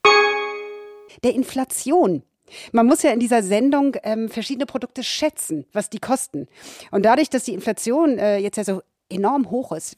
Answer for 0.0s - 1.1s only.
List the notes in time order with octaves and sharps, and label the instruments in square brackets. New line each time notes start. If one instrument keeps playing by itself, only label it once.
[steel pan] G#4 C#6 D#6